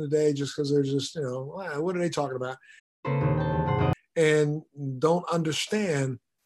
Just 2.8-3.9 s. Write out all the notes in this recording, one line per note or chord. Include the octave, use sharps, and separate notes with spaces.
C#3 A#3 C4 A4 B4 C5
D#2 A#2
G5 A5
E2
G#2 C3 F#5 C6
F#1 D#2 C4 D#5 F#5 D7